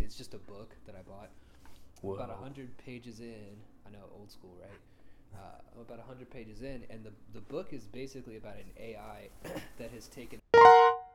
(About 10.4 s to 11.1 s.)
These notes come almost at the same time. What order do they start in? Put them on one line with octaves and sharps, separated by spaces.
A#4 A#5 C6 F#5